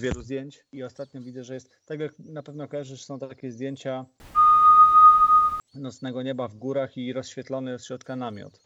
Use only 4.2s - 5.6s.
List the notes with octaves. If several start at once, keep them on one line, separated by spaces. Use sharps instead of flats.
D#6